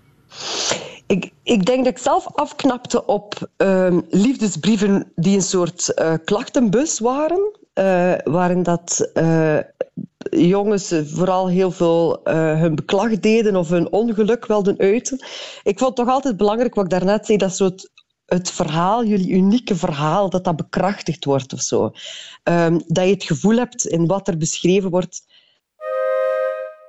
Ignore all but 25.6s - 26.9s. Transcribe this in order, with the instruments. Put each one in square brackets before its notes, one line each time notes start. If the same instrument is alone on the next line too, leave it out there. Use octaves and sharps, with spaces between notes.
[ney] C5 [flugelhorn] D#5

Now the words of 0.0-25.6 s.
Ik, ik, denk dat ik zelf afknapte op uh, liefdesbrieven die een soort uh, klachtenbus waren. Uh, waarin dat uh, jongens vooral heel veel uh, hun beklag deden of hun ongeluk wilden uiten. Ik vond het toch altijd belangrijk, wat ik daarnet zei, dat soort het verhaal, jullie unieke verhaal, dat dat bekrachtigd wordt of zo. Um, dat je het gevoel hebt in wat er beschreven wordt,